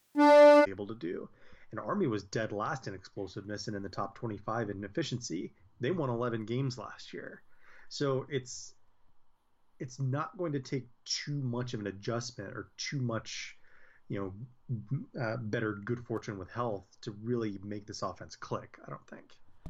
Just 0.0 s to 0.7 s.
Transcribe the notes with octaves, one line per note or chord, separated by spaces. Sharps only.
D4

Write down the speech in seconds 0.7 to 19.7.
able to do. And Army was dead last in explosiveness and in the top 25 in efficiency. They won 11 games last year, so it's it's not going to take too much of an adjustment or too much, you know, uh, better good fortune with health to really make this offense click. I don't think.